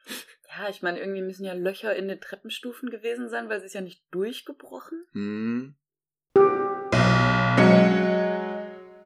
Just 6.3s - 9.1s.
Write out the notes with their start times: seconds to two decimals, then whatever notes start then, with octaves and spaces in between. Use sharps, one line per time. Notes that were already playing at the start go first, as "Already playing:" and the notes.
6.36 G4
6.92 B1
7.57 F#3 G#3 C#7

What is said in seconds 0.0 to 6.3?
Ja, ich meine, irgendwie müssen ja Löcher in den Treppenstufen gewesen sein, weil sie ist ja nicht durchgebrochen. Hm.